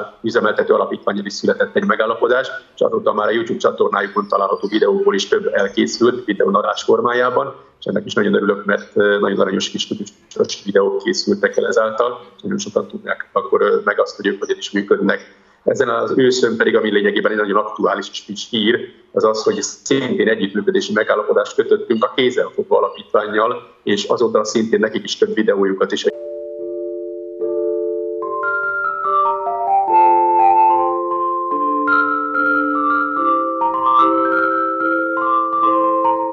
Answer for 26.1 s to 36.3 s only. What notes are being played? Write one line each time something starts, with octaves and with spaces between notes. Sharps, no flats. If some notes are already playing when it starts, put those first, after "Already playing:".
Already playing: F4 A4 D5
F4 A4 D5
F4 A4 D5
G4 D5 C6
F6
F6
E6
G4 D5 D6
A#5
F5
G5
F4 A4 C5 A5
A5
G5
A5
F4 A4 C5 C6
C6
D4 A4 C5 C6
F6
E6
D4 A4 C5 F6
F6
E6
D6
F6
E6
E4 G4 C5 D6
A#5
C6
D6
E4 G4 C5 E6
G6
F6
E6
E4 A4 C5 F6
C6
D6
D6
E4 A4 C5 C6
C6
A#5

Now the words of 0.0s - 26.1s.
üzemeltető alapítványra is született egy megállapodás, és azóta már a YouTube csatornájukon található videóból is több elkészült videónarás formájában, és ennek is nagyon örülök, mert nagyon aranyos kis videók készültek el ezáltal, és nagyon sokan tudják akkor meg azt, hogy ők hogyan is működnek. Ezen az őszön pedig, ami lényegében egy nagyon aktuális és hír, az az, hogy szintén együttműködési megállapodást kötöttünk a Kézzelfogó Alapítványjal, és azóta szintén nekik is több videójukat is a